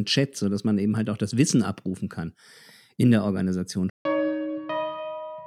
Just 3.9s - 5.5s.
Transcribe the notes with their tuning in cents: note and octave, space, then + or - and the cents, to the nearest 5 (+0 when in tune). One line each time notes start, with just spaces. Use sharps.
D#4 +0 C#5 +20
D#5 +0 B5 -25